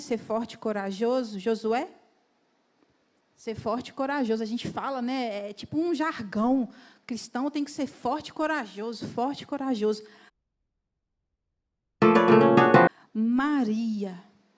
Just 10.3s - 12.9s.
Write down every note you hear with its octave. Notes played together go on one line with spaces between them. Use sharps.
F3 A3 A#3 A4
B4 C#5 D5
A#2 C#3 A3
C#4
D4 F#4 G#4 C#5
E3 F3 C4 F#4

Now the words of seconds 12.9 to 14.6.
Maria,